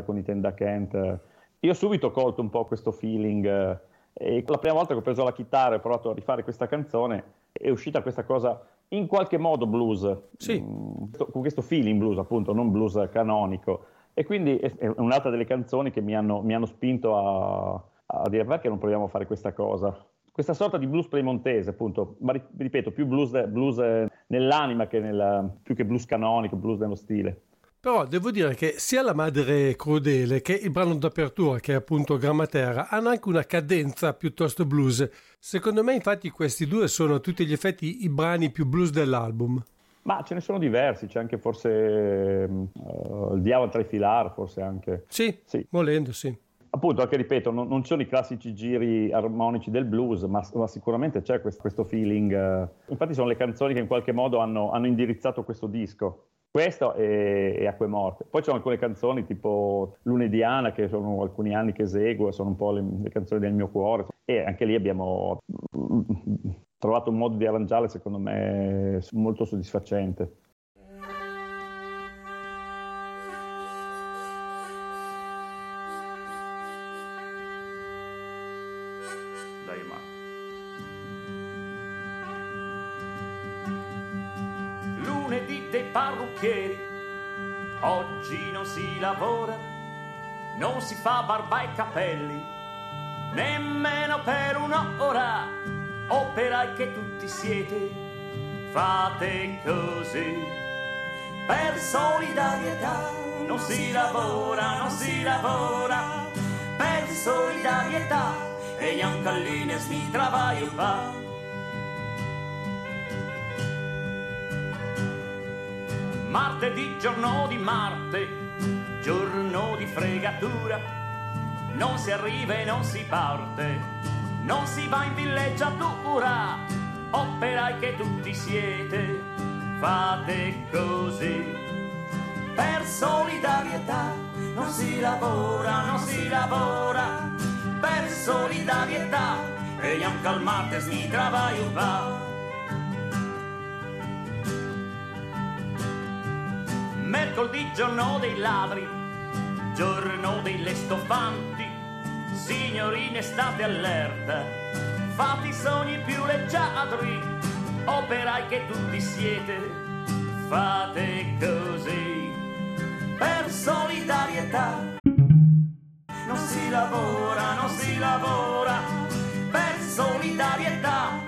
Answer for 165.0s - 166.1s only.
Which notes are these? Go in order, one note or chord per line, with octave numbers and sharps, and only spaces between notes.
C#4
C#3
D#3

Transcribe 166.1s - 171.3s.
non si lavora, non si lavora, per solidarietà